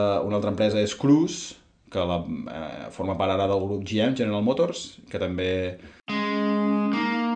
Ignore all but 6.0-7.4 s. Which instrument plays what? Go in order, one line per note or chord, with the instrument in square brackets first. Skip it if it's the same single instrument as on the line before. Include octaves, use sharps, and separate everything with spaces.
[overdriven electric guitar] G#3 [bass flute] C#4
[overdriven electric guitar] A#3 [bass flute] D#4